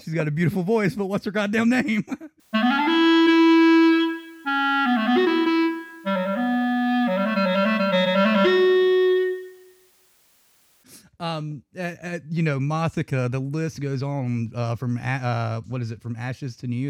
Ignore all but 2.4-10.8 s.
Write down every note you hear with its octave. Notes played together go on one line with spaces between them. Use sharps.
A3
B3
C#4
D4
E4
E4
C#4
B3
A3
B3
F#4
E4
E4
G3
F#3
G3
B3
F#3
G3
A3
G3
F#3
G3
A3
G3
F#3
F#3
G3
A3
G3
F#4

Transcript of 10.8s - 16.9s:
Um, uh, uh, you know, Mothica. The list goes on. Uh, from uh, what is it? From ashes to new.